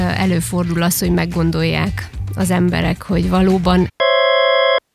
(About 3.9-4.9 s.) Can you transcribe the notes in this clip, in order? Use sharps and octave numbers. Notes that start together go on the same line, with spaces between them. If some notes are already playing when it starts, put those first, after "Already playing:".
C5 C#5 E5 C6 G#6